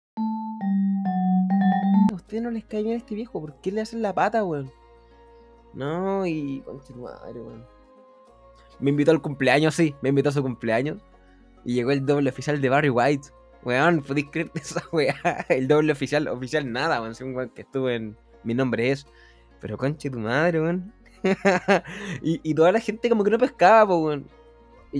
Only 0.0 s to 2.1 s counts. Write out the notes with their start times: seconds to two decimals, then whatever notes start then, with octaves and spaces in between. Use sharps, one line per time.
0.17 A3
0.61 G3
1.05 F#3
1.50 G3
1.61 F#3
1.72 G3
1.83 G3
1.94 A3